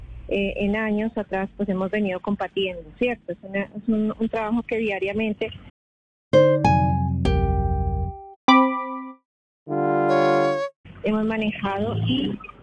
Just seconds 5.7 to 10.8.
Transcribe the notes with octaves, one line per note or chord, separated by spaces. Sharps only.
D3 D#4 C5 D5
F2 C3 F#3 G#5
A1 D2 G4 A#4
C4 B5 D6
D3 G3 F4
C#5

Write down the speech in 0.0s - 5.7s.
eh, en años atrás pues hemos venido combatiendo, ¿cierto? Es, una- es un, un trabajo que diariamente